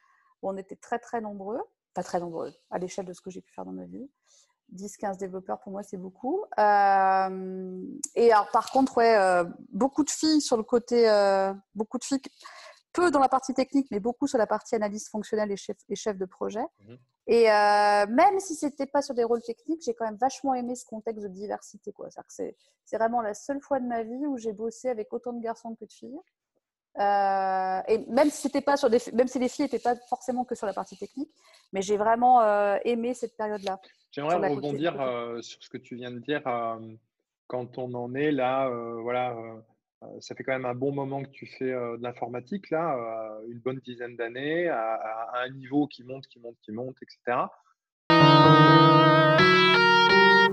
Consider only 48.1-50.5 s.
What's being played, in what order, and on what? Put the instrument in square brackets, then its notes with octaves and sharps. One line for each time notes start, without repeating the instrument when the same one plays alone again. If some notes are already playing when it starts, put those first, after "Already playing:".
Already playing: [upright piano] E3 [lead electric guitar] D#4
[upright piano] D3
D#3
E3
[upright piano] F#3 [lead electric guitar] E4
[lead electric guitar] A#4
[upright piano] G3 [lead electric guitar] A#4